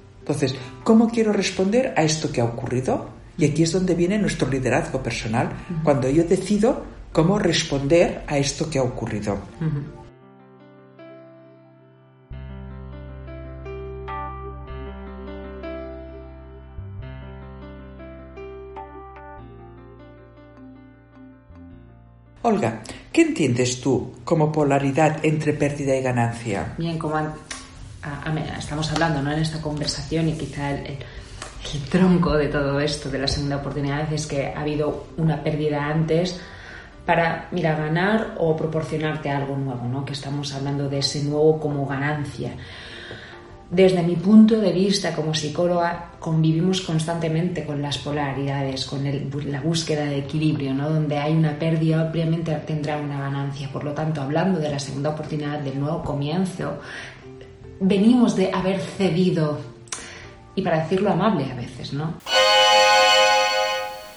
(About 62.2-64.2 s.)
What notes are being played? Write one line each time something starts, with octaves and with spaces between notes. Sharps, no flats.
C5 D#5 F#5 G#5 F#6